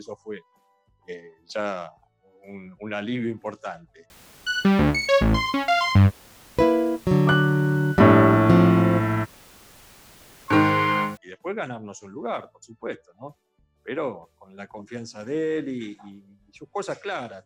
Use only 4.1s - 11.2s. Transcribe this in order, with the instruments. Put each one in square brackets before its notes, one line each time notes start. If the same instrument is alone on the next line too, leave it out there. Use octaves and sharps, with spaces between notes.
[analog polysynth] F#6
G3
D2
C#7
C#5
A1
C6
C#4
F5
C6
G2
[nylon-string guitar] A#3 E4 B4
D3 F#3
[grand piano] D6 F#6
[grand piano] A#1 A2 C#5 [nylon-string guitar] G3 A3
[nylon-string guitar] F3 C4
[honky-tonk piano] G#2 D#3 [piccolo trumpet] C6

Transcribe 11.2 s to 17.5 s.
Y después ganarnos un lugar, por supuesto, ¿no? Pero con la confianza de él y, sus cosas claras.